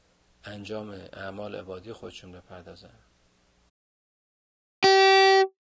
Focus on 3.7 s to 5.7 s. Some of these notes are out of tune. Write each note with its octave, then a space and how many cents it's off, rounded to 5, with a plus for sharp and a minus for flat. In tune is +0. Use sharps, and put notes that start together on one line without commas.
G4 -25